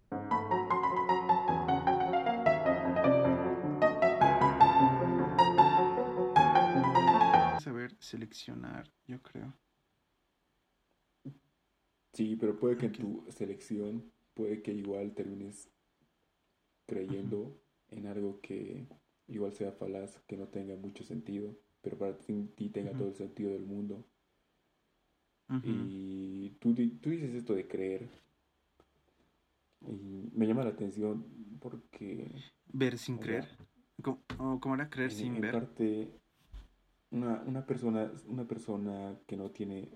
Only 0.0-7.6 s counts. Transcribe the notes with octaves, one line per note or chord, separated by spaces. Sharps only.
G#2
A3 B5
F#3 A#5
F#3 C6
B5
F#3
B5
F#3 A#5
F#3 A5
E2 G#5
C#3 F#5
F#3 G5
F#5
F#3
F5
A#3 F5
D#2 E5
F2 D#5
F2
D#5
C3 D5
F2
F#3
D3
A3 D#5
F#3 E5
C#2 G#5
C#2 B5
C#2 A5
C3
F3
D2
F3 A#5
D2 A5
F#3
B3
F#3
D#2 G#5
F3 G5
C3
B5
F3 A#5
A5
A3
G#5
E2 G5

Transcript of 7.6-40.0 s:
saber seleccionar, yo creo. Sí, pero puede que en tu selección, puede que igual termines creyendo en algo que igual sea falaz, que no tenga mucho sentido, pero para ti, tenga todo el sentido del mundo. Y tú, tú dices esto de creer. Y me llama la atención porque Ver sin creer. ¿Cómo, cómo era creer en, sin en ver? parte una, una persona, una persona que no tiene